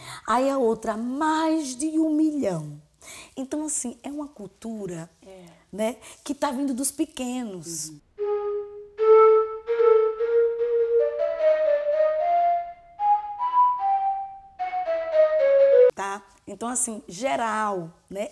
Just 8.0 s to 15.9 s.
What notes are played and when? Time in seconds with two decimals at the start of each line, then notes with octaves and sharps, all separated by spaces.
8.19 G#4
8.99 A4
9.68 A#4
9.80 A4
10.19 A#4
10.59 A#4
10.79 A#4
10.99 D5
11.19 E5
11.39 D#5
11.66 D5
11.92 D#5
12.20 F5
13.00 G#5
13.39 B5
13.80 G5
14.59 F#5
14.86 E5
15.13 D#5
15.39 C#5
15.60 C#5
15.72 B4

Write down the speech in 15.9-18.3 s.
tá? Então, assim, geral, né?